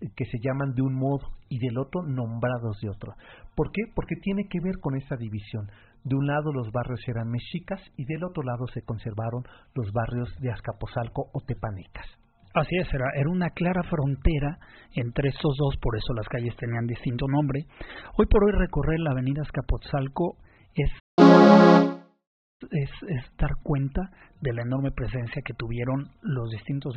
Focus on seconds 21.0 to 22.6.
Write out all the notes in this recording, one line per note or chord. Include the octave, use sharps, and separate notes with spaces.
F3 G#3 C#4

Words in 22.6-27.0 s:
es, es, dar cuenta de la enorme presencia que tuvieron los distintos